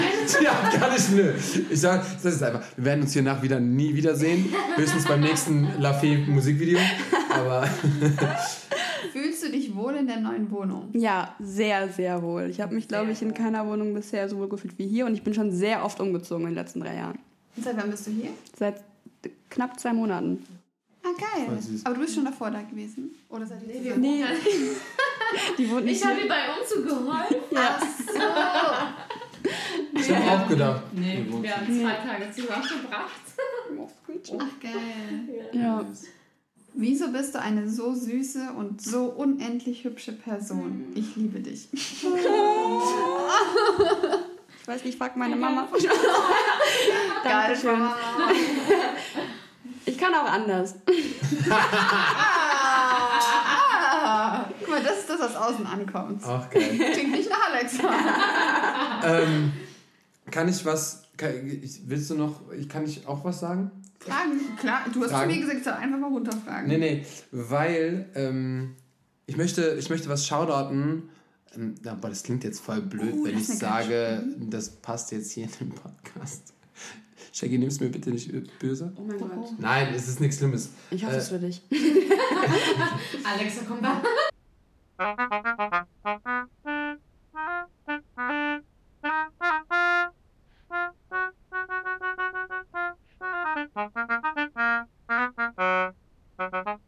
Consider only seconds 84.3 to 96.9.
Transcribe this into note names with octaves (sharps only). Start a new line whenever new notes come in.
F#3
G#3
B3
G#3
A#3
G#3
F3
G#3
B3
D4
D#4
F4
D4
B3
D4
D4
D#4
F4
D#4
F4
F4
F#4
F#4
F#4
F#4
F#4
F#4
F#4
F#4
F4
F#4
F4
D#4
D4
G#3
A#3
A#3
D#4
D4
A#3
A#3
B3
A#3
F#3
F#3
F#3
G#3